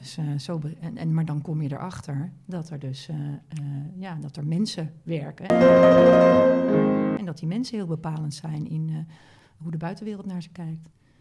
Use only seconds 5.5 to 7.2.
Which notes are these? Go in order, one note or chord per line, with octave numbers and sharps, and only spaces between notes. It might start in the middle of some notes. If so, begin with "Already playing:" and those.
Already playing: F2 F3 A#3 D#5 F5
F2 C5
D#5
C5
D#5
C5
F3 A#3 D#5
C5
D#5
C5
F2 C5
D#3 G#3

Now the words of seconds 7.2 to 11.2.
En dat die mensen heel bepalend zijn in hoe de buitenwereld naar ze kijkt.